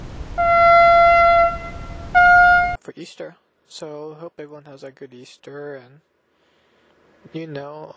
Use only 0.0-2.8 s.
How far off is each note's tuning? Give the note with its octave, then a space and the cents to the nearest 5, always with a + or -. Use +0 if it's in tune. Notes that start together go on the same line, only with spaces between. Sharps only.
F5 -40
F5 +30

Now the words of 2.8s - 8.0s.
for Easter. So hope everyone has a good Easter and you know